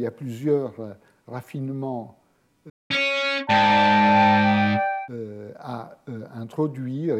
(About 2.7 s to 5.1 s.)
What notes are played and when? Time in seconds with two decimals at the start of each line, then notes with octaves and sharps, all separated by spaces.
2.91 C#4 C#5
3.50 G#2 D5 G5 A5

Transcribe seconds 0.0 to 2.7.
y a plusieurs euh, raffinements